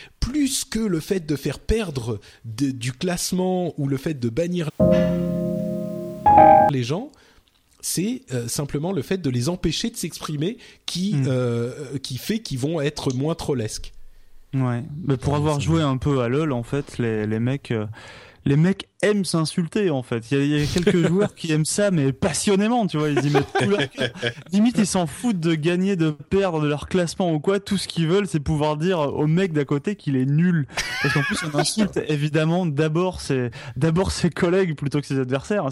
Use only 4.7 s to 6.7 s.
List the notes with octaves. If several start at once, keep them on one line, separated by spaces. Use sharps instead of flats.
C#2 C3 F3 C5 D#5
G#5
D#5 G5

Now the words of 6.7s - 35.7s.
les gens, c'est euh, simplement le fait de les empêcher de s'exprimer qui, mmh. euh, qui fait qu'ils vont être moins trollesques. Ouais, mais pour avoir joué un peu à LoL, en fait, les, les mecs... Euh les mecs aiment s'insulter en fait. Il y, a, quelques joueurs qui aiment ça, mais passionnément, tu vois. Ils y mettent tout leur cœur. Limite, ils s'en foutent de gagner, de perdre, de leur classement ou quoi. Tout ce qu'ils veulent, c'est pouvoir dire au mec d'à côté qu'il est nul. Parce qu'en plus, on insulte évidemment d'abord ses d'abord ses collègues plutôt que ses adversaires.